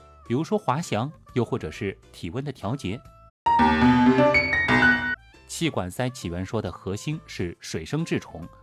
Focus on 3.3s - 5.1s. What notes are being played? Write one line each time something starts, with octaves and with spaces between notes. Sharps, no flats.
A#5
D#2
B2
C3
D4
C#7
A#6
B1
F#6